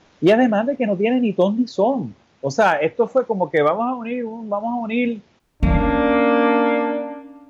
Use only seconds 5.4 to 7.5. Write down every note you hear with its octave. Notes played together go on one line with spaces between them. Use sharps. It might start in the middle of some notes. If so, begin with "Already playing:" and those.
A#3 C#4 D4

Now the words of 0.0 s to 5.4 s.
y además de que no tiene ni ton ni son. O sea, esto fue como que vamos a unir, vamos a unir,